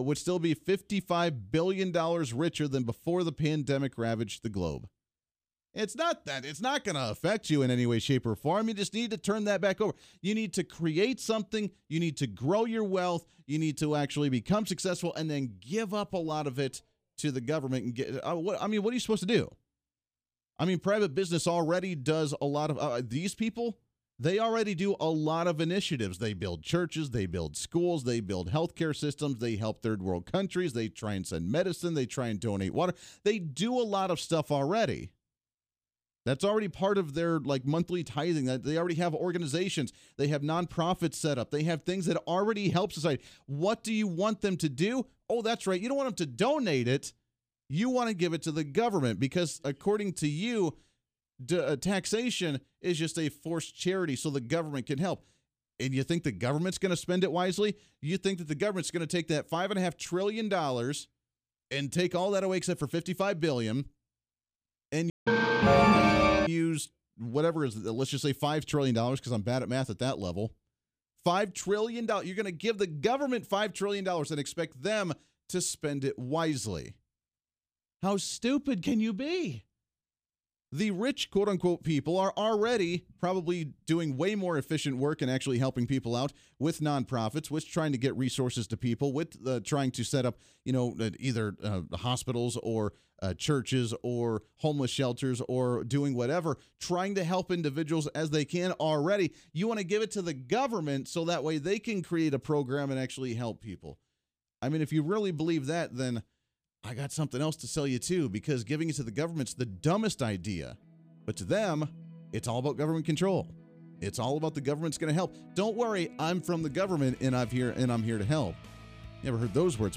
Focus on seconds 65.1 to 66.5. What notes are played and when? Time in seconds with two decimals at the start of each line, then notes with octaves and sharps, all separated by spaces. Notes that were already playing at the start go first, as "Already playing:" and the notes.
65.27 B2 A3 A#4 G6
65.62 G#1 C#2 F#3 G#3 C#5 F5 A5 D6
65.96 D#4 G4 D5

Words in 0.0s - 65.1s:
would still be 55 billion dollars richer than before the pandemic ravaged the globe. It's not that. It's not going to affect you in any way, shape, or form. You just need to turn that back over. You need to create something. You need to grow your wealth. You need to actually become successful and then give up a lot of it to the government and get. Uh, what I mean, what are you supposed to do? I mean, private business already does a lot of uh, these people. They already do a lot of initiatives. They build churches, they build schools, they build healthcare systems, they help third world countries, they try and send medicine, they try and donate water. They do a lot of stuff already. That's already part of their like monthly tithing. That they already have organizations, they have nonprofits set up, they have things that already help society. What do you want them to do? Oh, that's right. You don't want them to donate it. You want to give it to the government because according to you, d- uh, taxation is just a forced charity so the government can help. And you think the government's going to spend it wisely? You think that the government's going to take that five and a half trillion dollars and take all that away except for 55 billion and